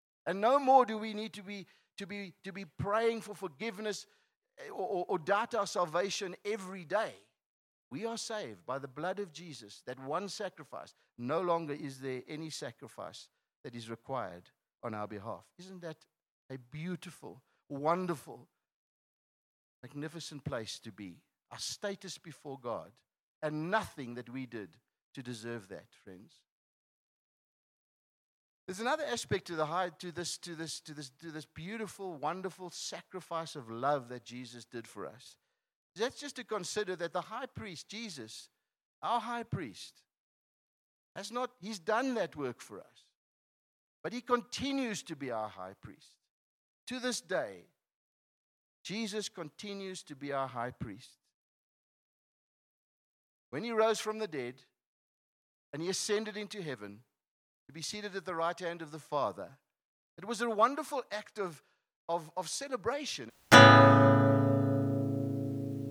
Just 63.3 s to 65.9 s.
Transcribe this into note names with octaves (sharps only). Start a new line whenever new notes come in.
A2 C#3 B3